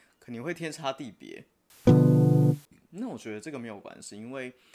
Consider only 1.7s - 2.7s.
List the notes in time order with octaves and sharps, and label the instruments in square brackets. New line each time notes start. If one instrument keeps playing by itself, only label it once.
[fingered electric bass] B2 D3 F3 B3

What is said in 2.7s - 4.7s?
那我觉得这个没有关系，因为。